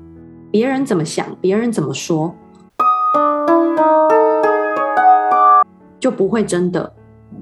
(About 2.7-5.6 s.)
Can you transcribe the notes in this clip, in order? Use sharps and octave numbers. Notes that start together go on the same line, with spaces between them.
D#6
D4
E4
D#4
A4
G#4
C#5
F#5
D6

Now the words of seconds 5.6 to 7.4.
就不会真的。